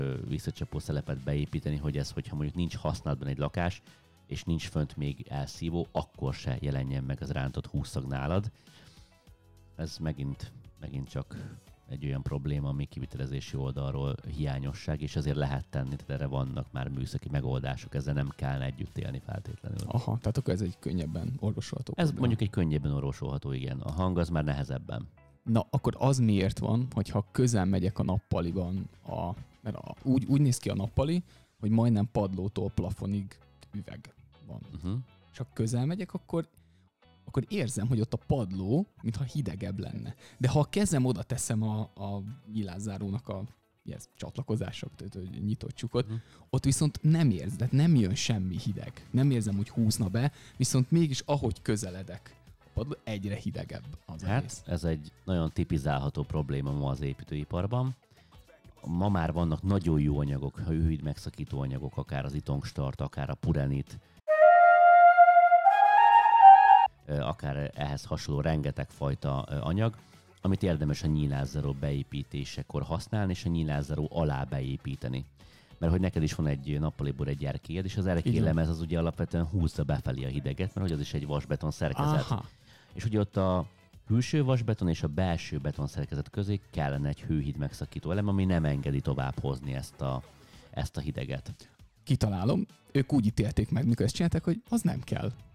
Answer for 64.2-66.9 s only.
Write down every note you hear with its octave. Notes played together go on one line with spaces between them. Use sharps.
D#5
F5
G5
G#5
G#5
A#5
A#5
G#5
A#5
G5
G#5
A#5